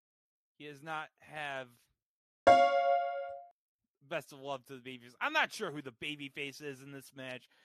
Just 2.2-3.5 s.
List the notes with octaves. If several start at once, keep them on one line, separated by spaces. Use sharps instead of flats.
C#5 F5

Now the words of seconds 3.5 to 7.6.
best of love to the babyface. I'm not sure who the babyface is in this match.